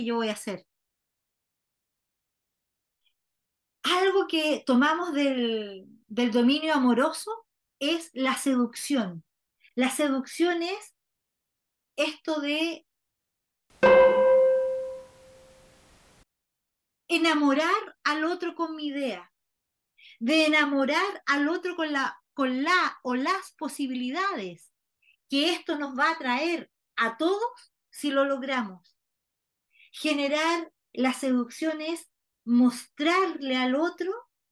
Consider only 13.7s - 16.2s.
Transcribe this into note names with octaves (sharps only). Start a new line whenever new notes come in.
C5 B5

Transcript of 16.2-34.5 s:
enamorar al otro con mi idea, de enamorar al otro con la, con la o las posibilidades que esto nos va a traer a todos si lo logramos. Generar la seducción es mostrarle al otro